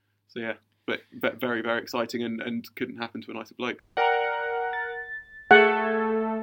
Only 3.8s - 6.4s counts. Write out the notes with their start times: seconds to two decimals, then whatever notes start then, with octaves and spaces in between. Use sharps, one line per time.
3.97 A#4 D5 F#5 G5 A#5
4.73 A6
5.51 A3 G#4 A4 F#5 G#6 A6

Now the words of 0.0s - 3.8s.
so yeah, but, but very very exciting and, and couldn't happen to a nicer bloke.